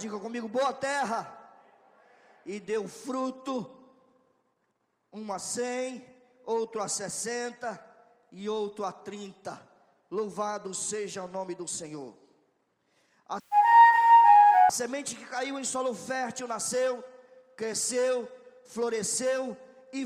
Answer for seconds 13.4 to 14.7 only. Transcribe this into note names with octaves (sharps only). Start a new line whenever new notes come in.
G#5
A#5
A#5
G#5
F#5